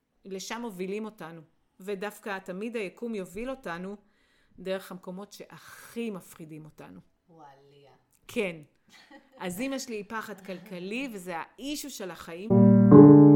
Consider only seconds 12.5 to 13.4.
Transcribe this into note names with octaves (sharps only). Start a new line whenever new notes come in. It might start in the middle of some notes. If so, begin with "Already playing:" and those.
Already playing: A#2 G3
D3 G#3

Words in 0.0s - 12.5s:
לשם מובילים אותנו. ודווקא תמיד היקום יוביל אותנו דרך המקומות שהכי מפחידים אותנו. וואליה. כן. אז אם יש לי פחד כלכלי, וזה האישו של החיים